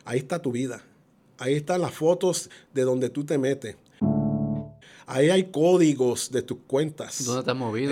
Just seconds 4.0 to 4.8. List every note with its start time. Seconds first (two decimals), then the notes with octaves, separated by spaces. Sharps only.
4.01 C#2 A2 D3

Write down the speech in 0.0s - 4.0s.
Ahí está tu vida. Ahí están las fotos de donde tú te metes.